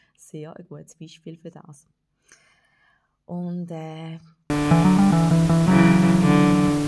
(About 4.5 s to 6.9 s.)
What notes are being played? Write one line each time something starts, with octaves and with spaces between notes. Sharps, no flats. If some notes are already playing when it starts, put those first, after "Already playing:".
Already playing: D3
E3
F#3
G3
E3
E3
E3
C#3 E3 F#3
D3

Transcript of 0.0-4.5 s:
sehr ein gutes Beispiel für das. Und äh,